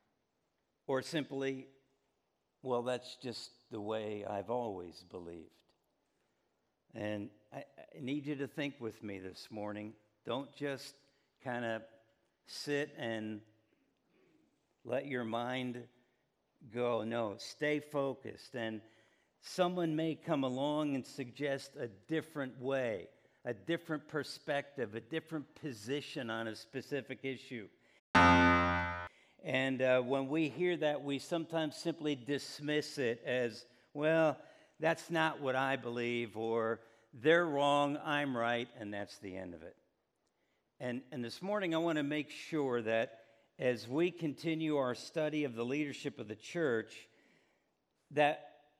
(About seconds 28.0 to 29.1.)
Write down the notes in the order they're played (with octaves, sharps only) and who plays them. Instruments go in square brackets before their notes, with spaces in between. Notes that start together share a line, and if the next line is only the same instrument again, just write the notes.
[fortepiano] F2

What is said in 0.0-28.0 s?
or simply, well, that's just the way I've always believed. And I, I need you to think with me this morning. Don't just kind of sit and let your mind go. No, stay focused. And someone may come along and suggest a different way, a different perspective, a different position on a specific issue.